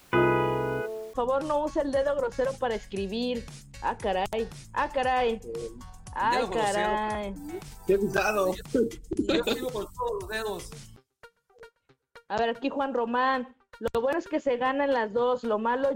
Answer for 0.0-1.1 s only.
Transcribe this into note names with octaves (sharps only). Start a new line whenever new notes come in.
C2 A3 D#4 F4 G#4 B4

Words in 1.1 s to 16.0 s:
favor no use el dedo grosero para escribir. Ah, caray. Ah, caray. Grosero. caray. Qué pisado. Yo sigo con todos los dedos. A ver, aquí Juan Román. Lo bueno es que se ganan las dos. Lo malo,